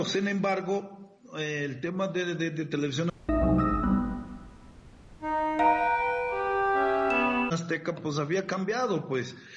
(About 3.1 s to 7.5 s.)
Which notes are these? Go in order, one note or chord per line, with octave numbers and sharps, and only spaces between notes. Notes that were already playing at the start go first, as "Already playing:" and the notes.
A1 D#4 E5
C2 C3 F#3 G#3
D#6 E6 A#6
G#1
G3 B3
D#4
B4 F5 G5 A#5
G4
C#4 E5
B3 E7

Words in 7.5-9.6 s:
Azteca pues había cambiado, pues.